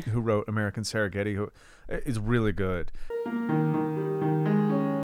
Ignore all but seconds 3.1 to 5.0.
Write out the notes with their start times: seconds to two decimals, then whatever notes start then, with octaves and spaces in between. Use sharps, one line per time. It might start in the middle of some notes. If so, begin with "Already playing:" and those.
Already playing: A#4
3.25 A#3
3.49 D#3
3.74 D#3
3.96 G3
4.21 D#3
4.45 G#3
4.69 C#4